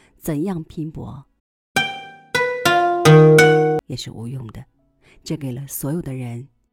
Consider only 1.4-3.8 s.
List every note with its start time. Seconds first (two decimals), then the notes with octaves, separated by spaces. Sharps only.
1.76 G5
2.35 B4
2.65 F4
3.05 D#3
3.38 F#5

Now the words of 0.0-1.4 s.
怎样拼搏。